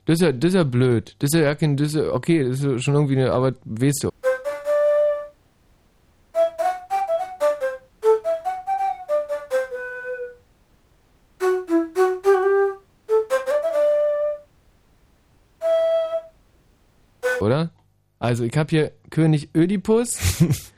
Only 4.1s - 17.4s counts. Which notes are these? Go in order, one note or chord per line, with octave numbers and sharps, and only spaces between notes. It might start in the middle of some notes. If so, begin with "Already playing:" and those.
C5
D5
D5
E5
E5
F#5
G5
E5
F#5
D5
C5
A4
E5
F#5
G5
G5
F#5
D5
D5
C5
B4
F#4
E4
F#4
G4
F#4
G4
A4
C5
C5
D5
E5
D5
E5
B4